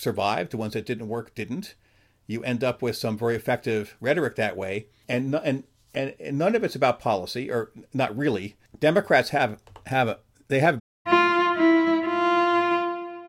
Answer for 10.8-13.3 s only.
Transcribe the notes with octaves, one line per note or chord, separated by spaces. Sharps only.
F4
E4
F4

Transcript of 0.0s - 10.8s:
survived, the ones that didn't work didn't. You end up with some very effective rhetoric that way, and and and, and none of it's about policy, or not really. Democrats have have a, they have